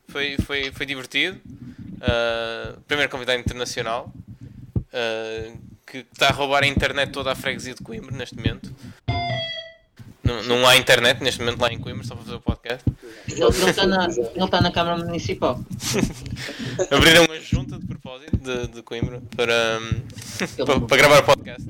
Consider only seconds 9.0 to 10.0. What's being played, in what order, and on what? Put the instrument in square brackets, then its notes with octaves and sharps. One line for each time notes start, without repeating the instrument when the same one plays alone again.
[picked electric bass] B2 [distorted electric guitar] F5
[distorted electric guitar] E5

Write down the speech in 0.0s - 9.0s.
Foi, foi, foi divertido. Uh, primeiro convidado internacional uh, que está a roubar a internet toda a freguesia de Coimbra neste momento.